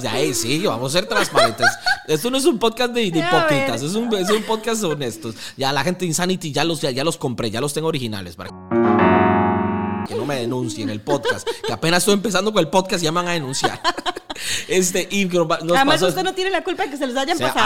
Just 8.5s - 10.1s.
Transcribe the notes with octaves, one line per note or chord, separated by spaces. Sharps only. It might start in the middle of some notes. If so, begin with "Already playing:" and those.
Already playing: F#2
A#2
G#2
F#2
G#2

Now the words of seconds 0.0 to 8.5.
De ahí sí, vamos a ser transparentes. Esto no es un podcast de, hipócritas, es un, es un, podcast honestos. Ya la gente de Insanity ya los, ya, los compré, ya los tengo originales para